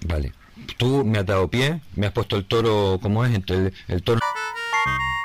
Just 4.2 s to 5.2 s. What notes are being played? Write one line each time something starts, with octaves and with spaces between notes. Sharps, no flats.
D5 A#5 B5 F#6
A4
A#4
A5 C#6 C7
C2 D#4
A#5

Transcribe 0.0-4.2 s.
Vale. Tú me has dado pie, me has puesto el toro como es, el, el toro